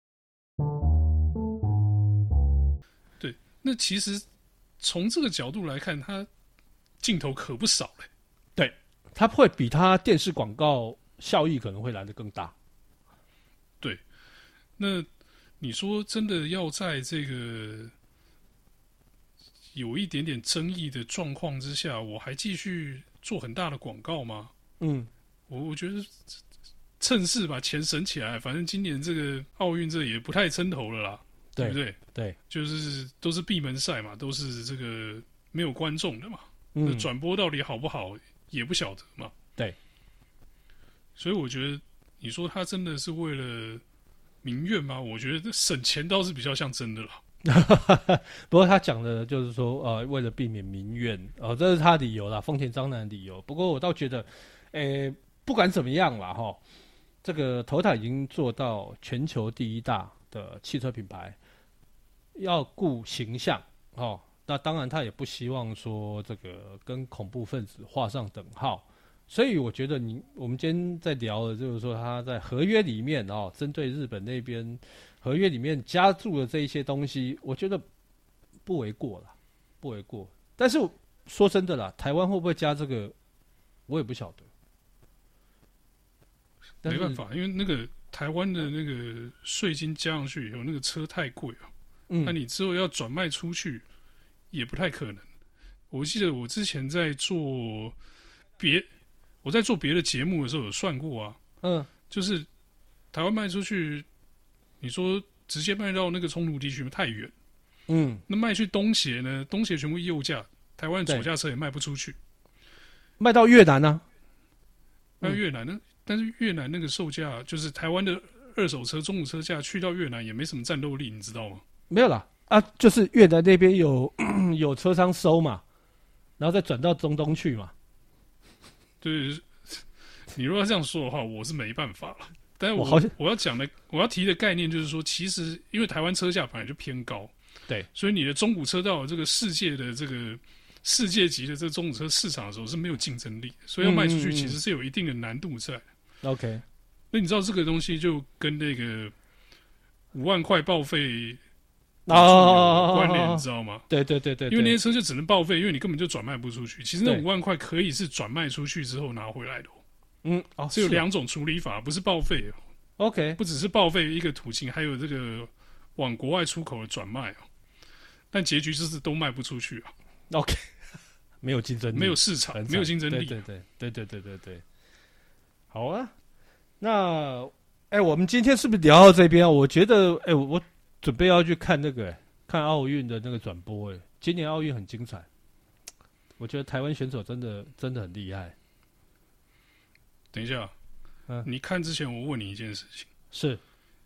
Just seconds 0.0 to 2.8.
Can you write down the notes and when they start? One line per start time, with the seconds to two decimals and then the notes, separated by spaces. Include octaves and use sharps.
0.59 D3
0.82 D#2
1.35 A3
1.63 G#2
2.30 C#2